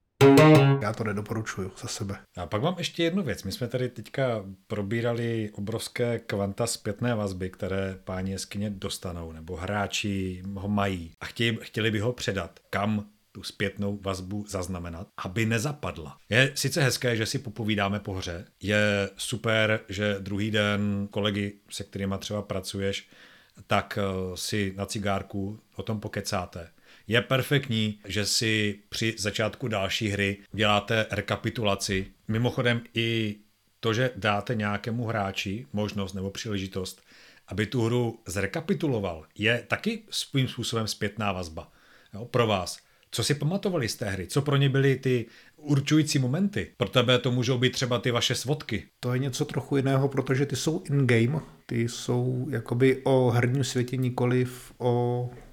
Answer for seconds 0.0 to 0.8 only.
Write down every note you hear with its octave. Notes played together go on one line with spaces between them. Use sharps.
C#3
D#3
C#3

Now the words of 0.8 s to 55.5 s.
já to nedoporučuju za sebe. A pak mám ještě jednu věc. My jsme tady teďka probírali obrovské kvanta zpětné vazby, které páni jeskyně dostanou, nebo hráči ho mají a chtěli, chtěli by ho předat. Kam tu zpětnou vazbu zaznamenat, aby nezapadla. Je sice hezké, že si popovídáme po hře, je super, že druhý den kolegy, se kterými třeba pracuješ, tak eh, si na cigárku o tom pokecáte. Je perfektní, že si při začátku další hry děláte rekapitulaci. Mimochodem i to, že dáte nějakému hráči možnost nebo příležitost, aby tu hru zrekapituloval, je taky svým způsobem zpětná vazba jo, pro vás. Co si pamatovali z té hry? Co pro ně byly ty určující momenty? Pro tebe to můžou být třeba ty vaše svodky. To je něco trochu jiného, protože ty jsou in-game. Ty jsou jakoby o herním světě, nikoliv o